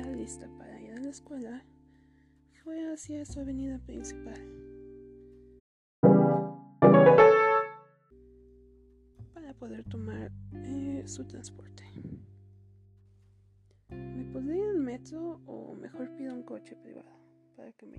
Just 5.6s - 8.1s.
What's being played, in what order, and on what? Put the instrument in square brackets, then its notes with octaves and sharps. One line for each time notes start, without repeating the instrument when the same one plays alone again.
[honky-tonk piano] C#3 E3 G3 B3
C#3 E3 G3 B3 D5
C#5
B4
A4 C#5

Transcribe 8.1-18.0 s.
para poder tomar eh, su transporte. ¿Me podría ir en metro o mejor pido un coche privado para que me